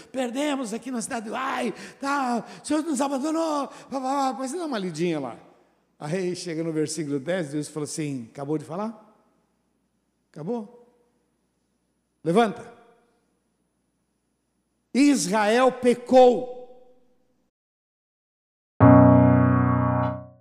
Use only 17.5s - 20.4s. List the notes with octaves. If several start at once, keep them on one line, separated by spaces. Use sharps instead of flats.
F#2 B2